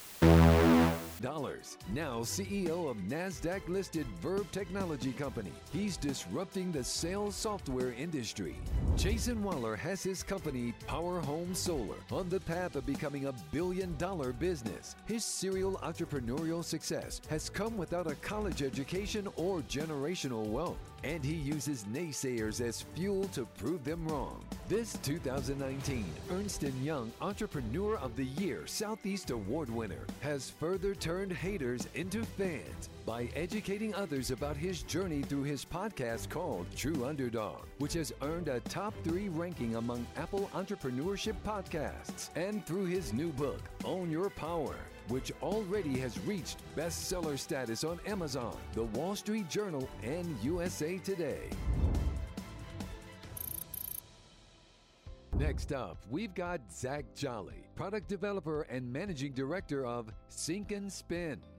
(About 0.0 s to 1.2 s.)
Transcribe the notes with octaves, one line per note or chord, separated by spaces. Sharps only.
E2